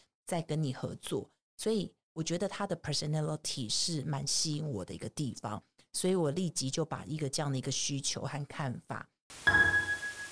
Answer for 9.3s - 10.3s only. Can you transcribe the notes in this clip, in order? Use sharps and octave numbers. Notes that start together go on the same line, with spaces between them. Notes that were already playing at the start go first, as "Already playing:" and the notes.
G#6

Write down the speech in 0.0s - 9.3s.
在跟你合作。所以我觉得他的 personality 是蛮吸引我的一个地方。所以我立即就把一个这样的一个需求和看法